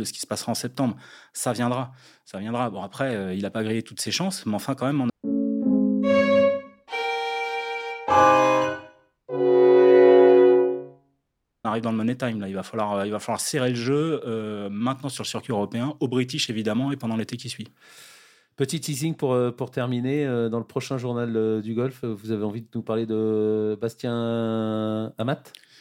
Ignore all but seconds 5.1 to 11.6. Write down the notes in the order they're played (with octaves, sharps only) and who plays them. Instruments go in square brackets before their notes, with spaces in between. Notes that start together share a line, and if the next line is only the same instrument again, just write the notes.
[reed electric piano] A3 C#4
G#3 C4
[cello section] C#5
[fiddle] A#4 G5
[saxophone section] C3 E4 C5 [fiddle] D#4 F#6 [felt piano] G#5 D6
[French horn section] C#3 F#4 B4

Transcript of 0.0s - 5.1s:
de ce qui se passera en septembre. Ça viendra, ça viendra. Bon après, euh, il a pas grillé toutes ses chances, mais enfin quand même, on